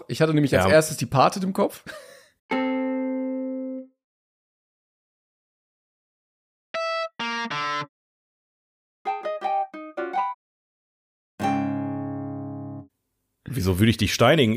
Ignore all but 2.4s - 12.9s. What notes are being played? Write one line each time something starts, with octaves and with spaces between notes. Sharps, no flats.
C4 A4
E5
A#3
D3
G#4 G5 A5
G#4 D#5
G4 D#5 G5 G#5
D#4
C#4 F4 F#4 D5
F#5 G5 B5
G#2 C#3 G5